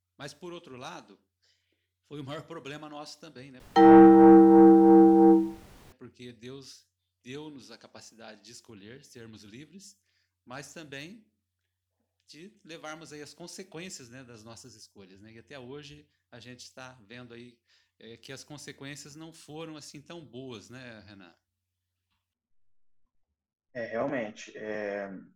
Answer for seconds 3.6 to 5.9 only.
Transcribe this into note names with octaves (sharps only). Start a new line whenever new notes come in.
G3 E4 A#4 G5 A#5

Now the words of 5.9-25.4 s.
porque Deus deu-nos a capacidade de escolher, sermos livres, mas também de levarmos aí as consequências né, das nossas escolhas. Né? E até hoje a gente está vendo aí é, que as consequências não foram assim tão boas, né, Renan? É, realmente. É,